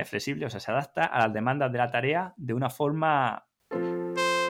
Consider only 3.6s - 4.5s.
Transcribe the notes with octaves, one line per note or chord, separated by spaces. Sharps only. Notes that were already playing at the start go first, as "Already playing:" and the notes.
F3 C4 F4 A4
C5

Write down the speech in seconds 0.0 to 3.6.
Es flexible, o sea, se adapta a las demandas de la tarea de una forma